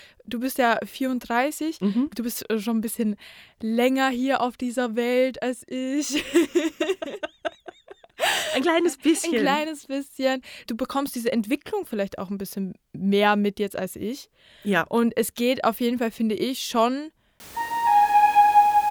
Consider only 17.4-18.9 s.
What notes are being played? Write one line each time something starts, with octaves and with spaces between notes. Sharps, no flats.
A#5
G#5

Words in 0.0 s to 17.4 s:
du bist ja 34, mhm. du bist schon ein bisschen länger hier auf dieser Welt als ich. Ein kleines bisschen. Ein kleines bisschen. Du bekommst diese Entwicklung vielleicht auch ein bisschen mehr mit jetzt als ich. Ja. Und es geht auf jeden Fall, finde ich, schon